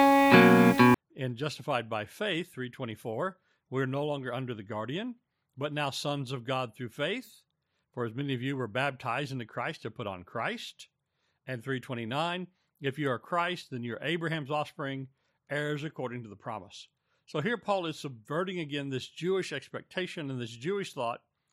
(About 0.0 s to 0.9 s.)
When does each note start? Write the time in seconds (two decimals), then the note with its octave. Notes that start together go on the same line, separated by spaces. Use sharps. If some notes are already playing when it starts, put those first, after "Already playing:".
Already playing: C#4
0.32 B2 F#3 A#3
0.79 B2